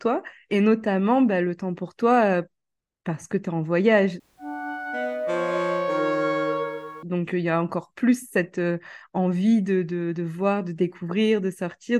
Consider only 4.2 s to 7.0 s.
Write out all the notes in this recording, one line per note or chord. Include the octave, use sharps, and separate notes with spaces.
D4 F#5
B3 D#5
F3 C#5
D#3 A#4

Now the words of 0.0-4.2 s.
toi, et notamment bah, le temps pour toi parce que tu es en voyage?